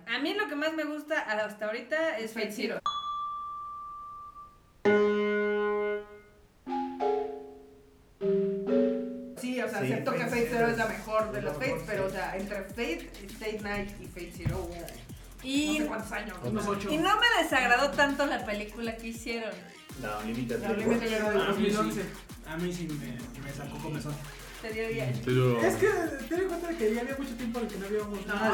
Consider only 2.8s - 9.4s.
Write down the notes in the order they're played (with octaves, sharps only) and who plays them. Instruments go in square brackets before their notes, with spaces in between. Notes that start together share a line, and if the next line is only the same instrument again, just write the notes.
[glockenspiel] D6
[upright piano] G#3
[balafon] C4 F4 G5 G#5
G#4 A4 D5 F5 F#5 G#5
F3 G3 G4
B3 G#4 A4 C#5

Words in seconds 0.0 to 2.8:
a mí lo que más me gusta hasta ahorita es Fate Zero.